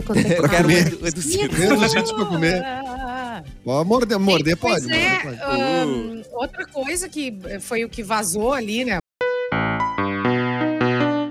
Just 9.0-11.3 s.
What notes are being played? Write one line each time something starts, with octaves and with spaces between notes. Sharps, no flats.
B4
A1
B5
G2
B2
D#4
B2
D4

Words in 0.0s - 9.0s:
Quanto é que Eu quero um Eduzitos. Dos vídeos pra comer. Ah, Pode morder, morder Pois pode. é, morder pode. ahn, outra coisa que foi o que vazou ali, né?